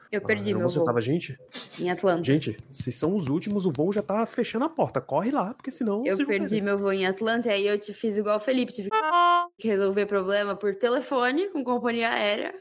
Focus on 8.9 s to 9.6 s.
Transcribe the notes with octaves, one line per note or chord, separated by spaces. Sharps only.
A4
D#4
F4